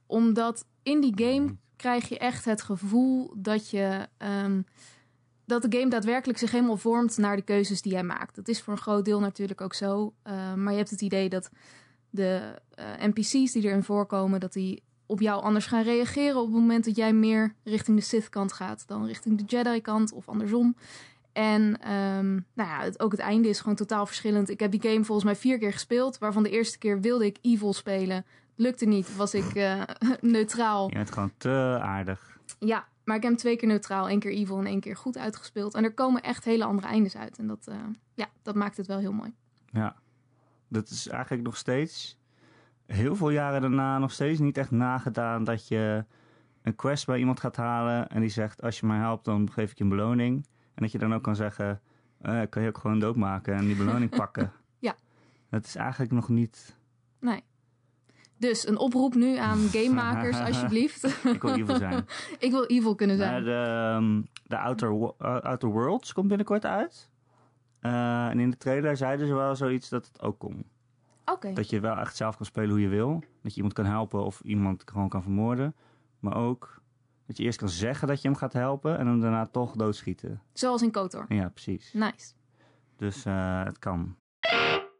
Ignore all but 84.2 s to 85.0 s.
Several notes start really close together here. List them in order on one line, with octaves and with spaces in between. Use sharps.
E5 F5 A#4 G4